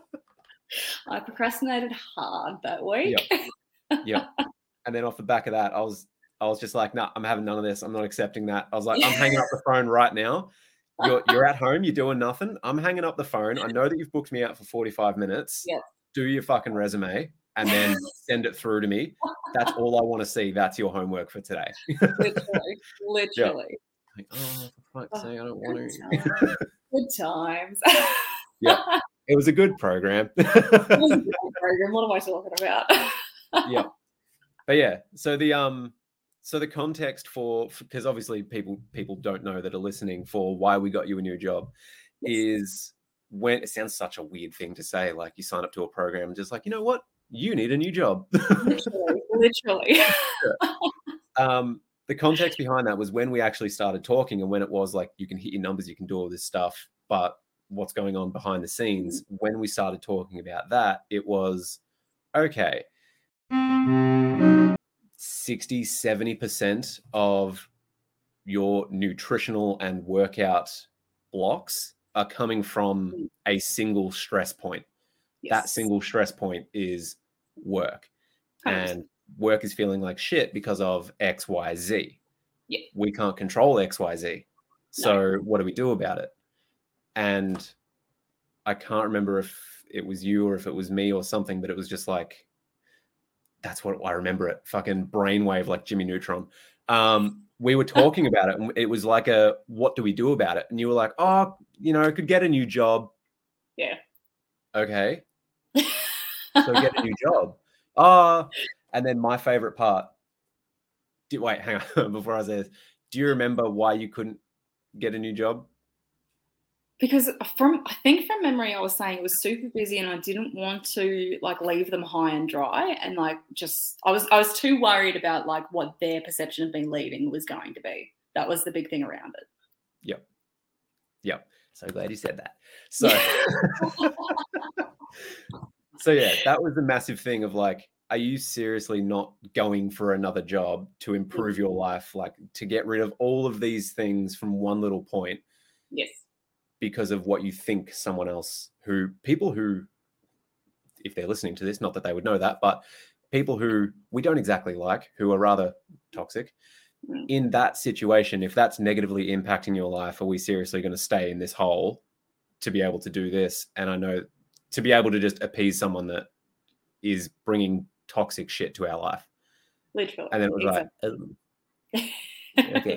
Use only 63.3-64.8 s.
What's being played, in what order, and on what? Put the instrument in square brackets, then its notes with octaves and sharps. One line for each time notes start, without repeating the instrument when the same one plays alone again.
[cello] C4
C3
[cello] F#3 C#4 [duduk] D#4